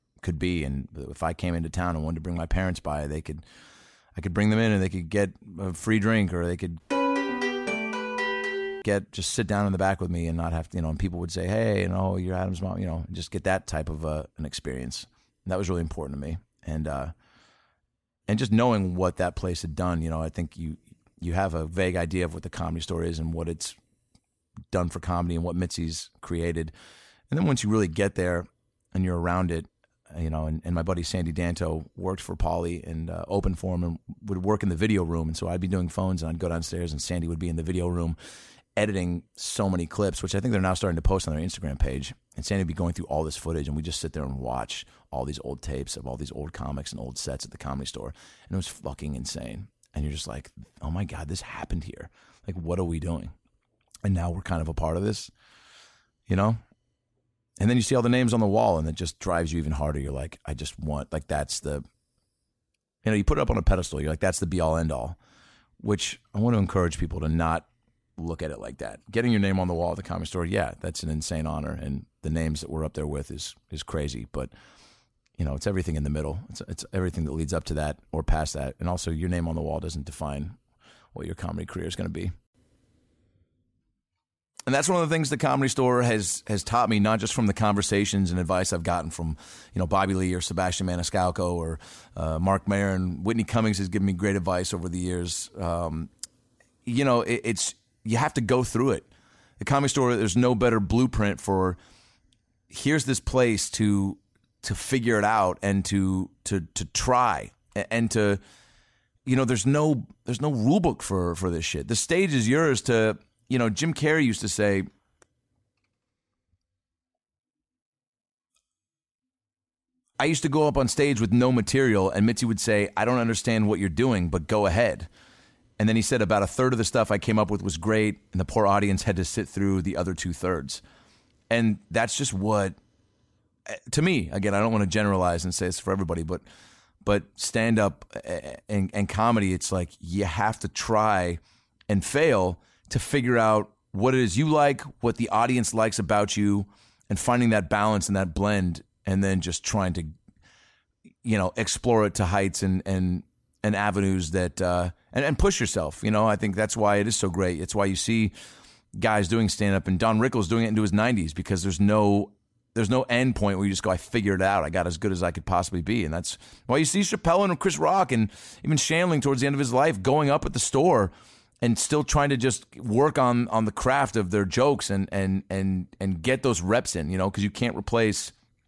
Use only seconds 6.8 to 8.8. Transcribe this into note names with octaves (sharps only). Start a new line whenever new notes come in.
C#4 B4
G4
B3
G4
A3 D5
B4
G4
G4